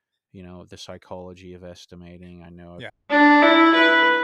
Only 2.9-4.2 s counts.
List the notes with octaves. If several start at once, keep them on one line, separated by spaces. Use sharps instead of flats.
D4
E4
B4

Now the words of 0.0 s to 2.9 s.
you know, the psychology of estimating. I know I've Yeah.